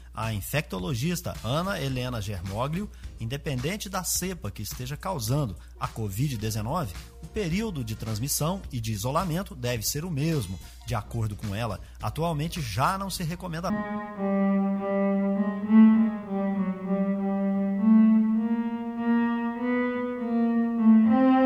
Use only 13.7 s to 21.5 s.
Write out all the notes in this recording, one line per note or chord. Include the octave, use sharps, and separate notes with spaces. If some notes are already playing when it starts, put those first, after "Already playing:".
Already playing: G#3
G3
G3
G#3
A3
G#3
G3
F#3
G3
G3
A3
A#3
A#3
B3
A#3
A3
C4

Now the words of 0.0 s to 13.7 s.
a infectologista Ana Helena Germoglio, independente da cepa que esteja causando a Covid-19, o período de transmissão e de isolamento deve ser o mesmo. De acordo com ela, atualmente já não se recomenda